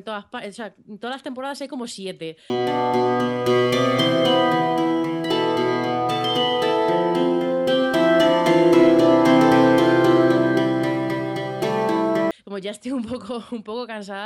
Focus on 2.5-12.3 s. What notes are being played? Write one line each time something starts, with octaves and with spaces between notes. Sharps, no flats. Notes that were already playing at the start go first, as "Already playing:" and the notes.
Already playing: B2 B3
D4
B2
B3
B2
C3 D5 D6
E3 C5 C6
B3 B4 B5
E3
E4
E3
B5
B2 A4 A5
B2
B3
B3 A4 A5
C6
B3 B4 B5
E4 A4 A5
F3
C4
F4
C4 G4 G5
F3 E4 E5
F3 D4 D5
E3 F4 F5
C3 E4 E5
C3 D4 D5
E3 C4 C5
A4
C3 G4
C3 F4
E4 G4
G3
G3
G3
G3
G3
G3 A3 A4
E4
G3